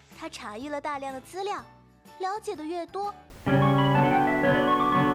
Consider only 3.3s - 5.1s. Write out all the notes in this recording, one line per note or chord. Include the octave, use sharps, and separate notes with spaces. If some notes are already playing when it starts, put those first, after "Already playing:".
C#3 G3 C#4
C#6
B5
D3 F#3 B3 A5
F#5
G5
E5
D3 F#3 B3 C#5
D5
C#6
D6
D3 F#3 B3 C#6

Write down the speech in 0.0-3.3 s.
他查阅了大量的资料，了解的越多，